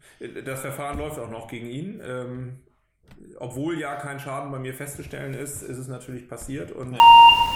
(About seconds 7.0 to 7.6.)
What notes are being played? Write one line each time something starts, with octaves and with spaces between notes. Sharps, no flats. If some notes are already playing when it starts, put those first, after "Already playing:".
Already playing: A#5